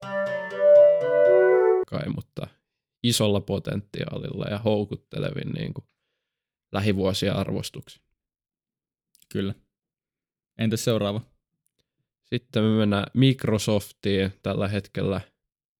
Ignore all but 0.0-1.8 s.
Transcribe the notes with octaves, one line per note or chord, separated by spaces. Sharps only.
G3 D5
F#3 A3 D5
G3 B4
E3 E5
D3 B4
E3 F#4
A4